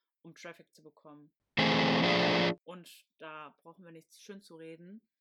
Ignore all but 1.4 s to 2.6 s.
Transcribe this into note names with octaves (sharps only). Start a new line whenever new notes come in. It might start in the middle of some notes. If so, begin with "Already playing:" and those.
E3 A3 C4 G#4
F3 A3 D4 F4 G#4